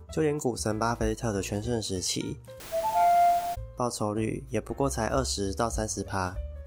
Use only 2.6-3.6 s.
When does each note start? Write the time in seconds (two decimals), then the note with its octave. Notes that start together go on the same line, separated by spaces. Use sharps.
2.72 E5
2.83 A5
2.94 F5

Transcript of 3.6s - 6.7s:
报酬率也不过才二十到三十趴。